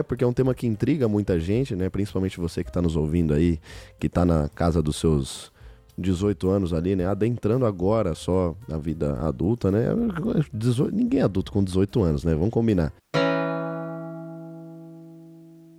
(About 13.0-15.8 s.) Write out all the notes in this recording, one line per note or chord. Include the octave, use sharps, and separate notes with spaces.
E3 C#4 B4 A#5